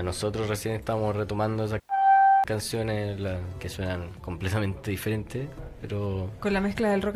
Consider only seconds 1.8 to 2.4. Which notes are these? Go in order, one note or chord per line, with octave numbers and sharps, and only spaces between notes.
G5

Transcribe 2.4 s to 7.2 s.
canciones que suenan completamente diferentes pero... Con la mezcla del rock